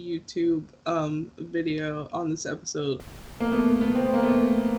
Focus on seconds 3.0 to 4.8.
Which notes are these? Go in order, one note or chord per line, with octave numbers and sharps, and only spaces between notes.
A#3
A3 B3
A3 B3
C4
B3
A#3
A3 B3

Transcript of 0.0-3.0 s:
YouTube um, video on this episode